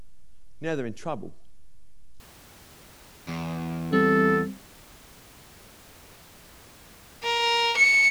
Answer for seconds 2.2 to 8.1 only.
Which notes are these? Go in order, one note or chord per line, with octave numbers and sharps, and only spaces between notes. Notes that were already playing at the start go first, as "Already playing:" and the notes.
E2
G3 C4 A4
A#4
C#7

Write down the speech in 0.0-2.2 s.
Now they're in trouble.